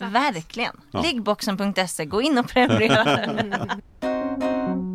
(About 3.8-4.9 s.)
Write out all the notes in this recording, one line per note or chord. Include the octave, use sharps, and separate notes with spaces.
C4 D#4 F#4 C5 F#5
C#4
C4 D#4 F#4 C5 F#5
C4
F#3